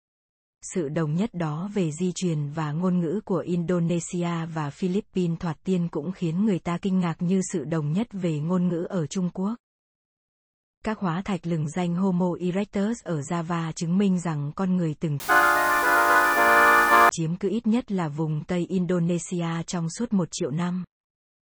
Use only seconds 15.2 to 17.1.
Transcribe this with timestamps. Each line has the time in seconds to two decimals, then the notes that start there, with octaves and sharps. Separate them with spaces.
15.29 D4 F4 G#4 F#5
15.42 F5
15.55 D#5
15.68 D5
15.82 D4 F4 G#4 B4
15.96 A#4
16.09 B4
16.23 D5
16.36 A#3 D4 F4 G#4
16.90 A#3 D4 F4 G#4